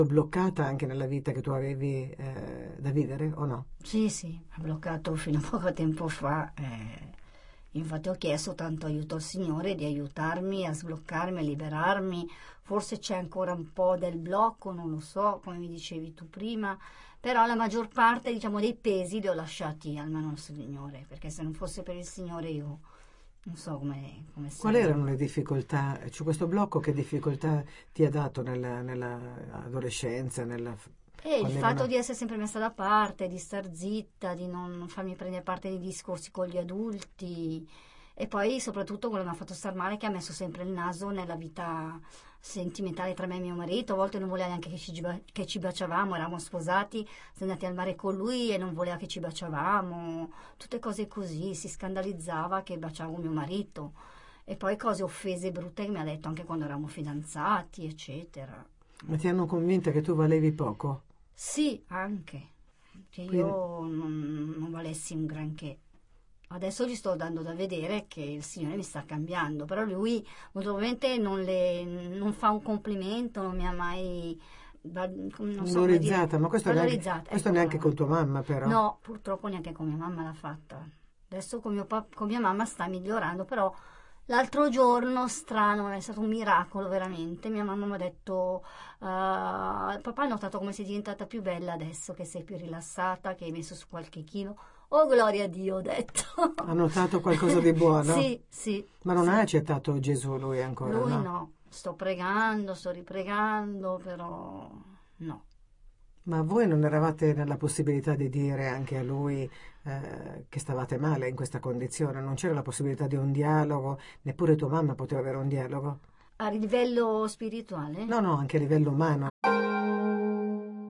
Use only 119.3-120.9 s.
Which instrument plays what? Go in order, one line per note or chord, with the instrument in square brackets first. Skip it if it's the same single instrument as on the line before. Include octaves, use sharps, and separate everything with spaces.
[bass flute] G#3 [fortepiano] A#4 C5 G5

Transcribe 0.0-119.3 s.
bloccata anche nella vita che tu avevi eh, da vivere o no? Sì, sì, ha bloccato fino a poco tempo fa. eh, Infatti ho chiesto tanto aiuto al Signore di aiutarmi a sbloccarmi, a liberarmi. Forse c'è ancora un po' del blocco, non lo so, come mi dicevi tu prima, però la maggior parte, diciamo, dei pesi li ho lasciati al mano al Signore, perché se non fosse per il Signore io non so come, come Quali erano le difficoltà? Cioè, questo blocco che difficoltà ti ha dato nella, nella? Nella, E il quando eri fatto una- di essere sempre messa da parte, di star zitta, di non farmi prendere parte nei discorsi con gli adulti e poi soprattutto quello che mi ha fatto star male è che ha messo sempre il naso nella vita sentimentale tra me e mio marito, a volte non voleva neanche che ci, che ci baciavamo, eravamo sposati, siamo andati al mare con lui e non voleva che ci baciavamo, tutte cose così, si scandalizzava che baciavo mio marito e poi cose offese brutte che mi ha detto anche quando eravamo fidanzati, eccetera. Ma ti hanno convinta che tu valevi poco? Sì, anche. Che Quindi- io non, non valessi un granché. Adesso gli sto dando da vedere che il Signore mi sta cambiando, però lui molto probabilmente non, le, non fa un complimento, non mi ha mai non so Valorizzata, ma questo, neanche, valorizzata, questo ecco, neanche con tua mamma però. No, purtroppo neanche con mia mamma l'ha fatta. Adesso con, mio con mia mamma sta migliorando, però l'altro giorno, strano, è stato un miracolo veramente. Mia mamma mi ha detto, eh, papà ha notato come sei diventata più bella adesso che sei più rilassata, che hai messo su qualche chilo. Oh, gloria a Dio, ho detto. Ha notato qualcosa di buono? Sì, sì. Ma non sì. ha accettato Gesù lui ancora? Lui no? no. Sto pregando, sto ripregando, però no. Ma voi non eravate nella possibilità di dire anche a lui eh, che stavate male in questa condizione? Non c'era la possibilità di un dialogo? Neppure tua mamma poteva avere un dialogo? A livello spirituale? No, no, anche a livello umano,